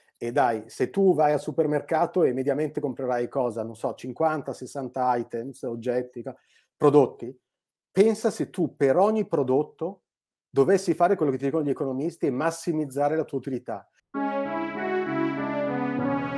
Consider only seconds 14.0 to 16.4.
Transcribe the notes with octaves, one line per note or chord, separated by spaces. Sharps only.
G#3 C#4
D2 E4
G#3 F#4
C#3 E4
G#3 D4
C#3 B3
E1 C#4